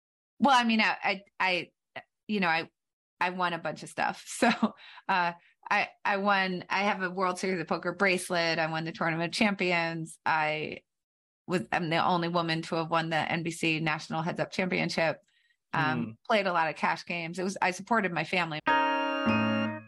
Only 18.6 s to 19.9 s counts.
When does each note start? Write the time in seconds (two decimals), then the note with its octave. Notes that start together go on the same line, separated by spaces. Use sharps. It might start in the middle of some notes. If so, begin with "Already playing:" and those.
18.67 C#4 D#4 A#4 F6 G#6
19.26 A2 D#7